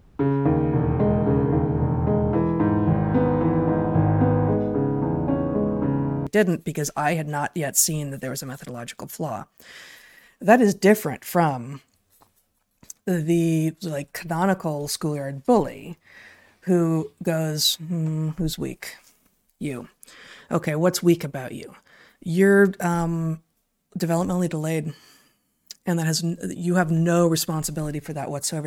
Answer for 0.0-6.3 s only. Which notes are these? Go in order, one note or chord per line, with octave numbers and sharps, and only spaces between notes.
C#3
D#2
E1
G#3
C#3
D#2
E1
G#3
E3
G#2
G#1
B3
E3
G#2
G#1
B3
G#3
C#3
E2
C#4
G#3
C#3